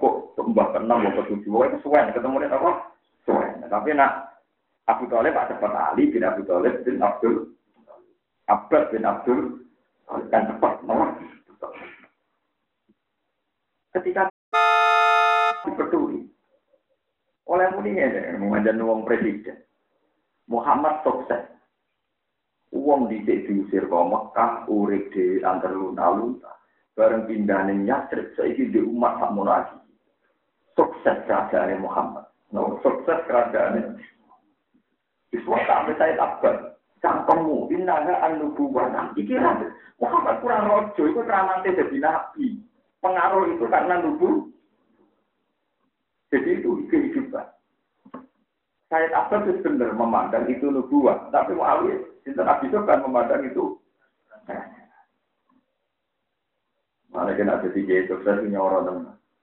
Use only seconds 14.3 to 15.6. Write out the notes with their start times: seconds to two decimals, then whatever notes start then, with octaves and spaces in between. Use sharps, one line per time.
14.54 A4 F5 D#6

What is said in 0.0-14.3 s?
kok mbah kenal mbah ketujuh, itu kesuwen, ketemunya apa? Suwen. Tapi nak Abu Talib Pak cepat Ali bin Abu Talib bin Abdul Abbas bin Abdul kan cepat, no? Ketika